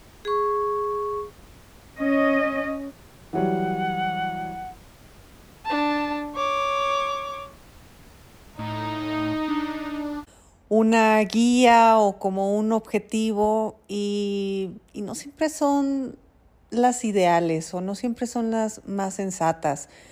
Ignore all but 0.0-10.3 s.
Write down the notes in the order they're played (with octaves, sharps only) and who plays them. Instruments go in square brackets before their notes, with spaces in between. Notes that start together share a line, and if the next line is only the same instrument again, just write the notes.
[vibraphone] G#4 C#6
[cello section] C#4 D#5
[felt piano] E3 F#3 G3 [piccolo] F#5
[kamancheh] D4 A5
C#5 D6
[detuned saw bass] A2 [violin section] D#4
[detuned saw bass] D4